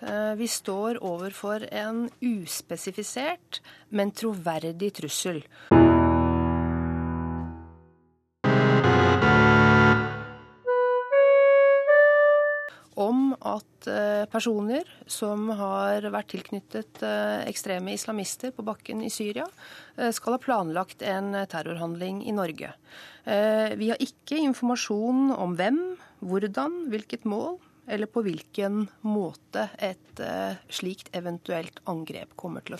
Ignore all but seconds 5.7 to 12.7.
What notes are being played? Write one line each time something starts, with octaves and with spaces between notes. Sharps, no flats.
E2 B2 E3
C3 D#3 G3 G#3
F#2 B2 F3 C4 G#4 F#5
D2 A2 A3 F#4 B4 F6
B4
C#5
D5